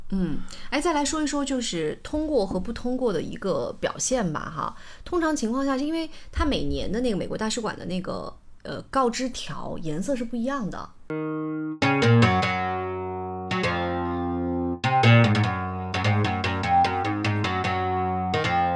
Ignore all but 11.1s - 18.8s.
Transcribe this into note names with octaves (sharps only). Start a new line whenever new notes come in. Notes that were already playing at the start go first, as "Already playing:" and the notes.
Already playing: D#3
C#3 C#4
A#2 A#3
F#2 F#3
F#2 F#3
F#3
F2 F3
C3
A#2
G#2
G#2
F#2
F#2
G#2
F#2
F#2
F2
F#2
G#2
G#2
F#2 F#3
F#2 F#3
D#3
F2 F3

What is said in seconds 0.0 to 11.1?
嗯，哎，再来说一说，就是通过和不通过的一个表现吧。哈，通常情况下，是因为他每年的那个美国大使馆的那个呃告知条颜色是不一样的。